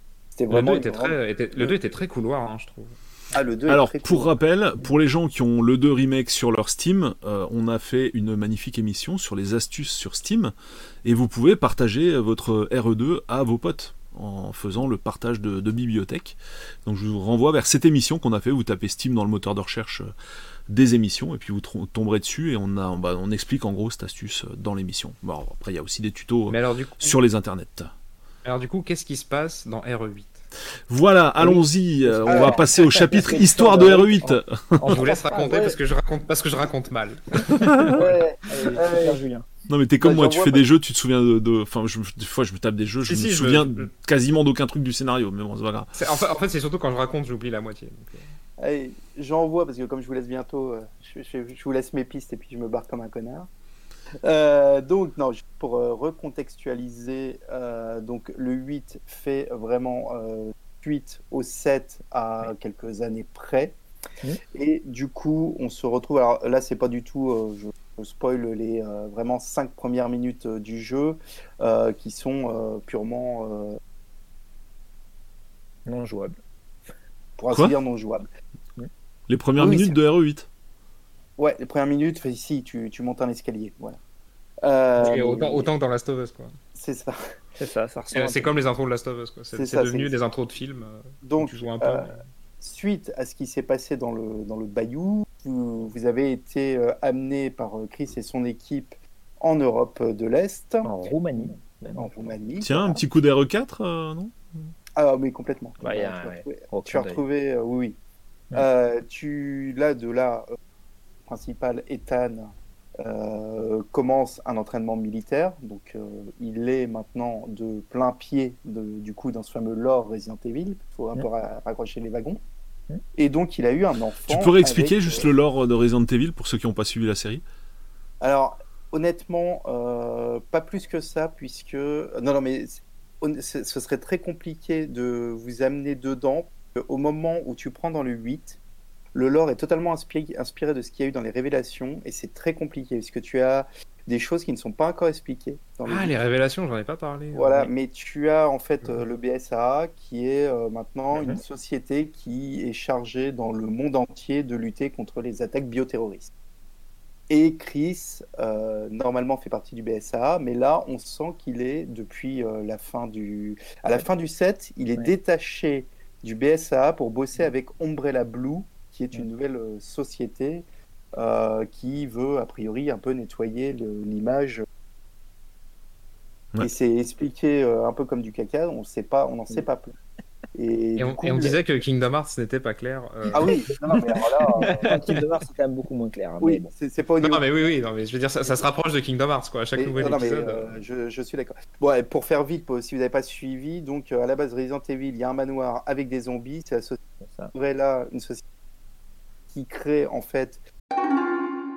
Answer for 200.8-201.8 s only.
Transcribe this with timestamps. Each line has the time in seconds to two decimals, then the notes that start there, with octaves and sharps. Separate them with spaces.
200.91 G5
200.97 F#4
201.04 D#4
201.10 C#4
201.17 F4